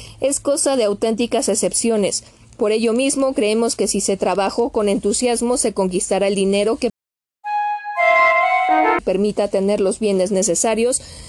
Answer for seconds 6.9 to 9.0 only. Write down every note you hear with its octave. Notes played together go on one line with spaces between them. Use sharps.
G#5
E5 F5 C6
F#5
D#4
F4 A4 A#4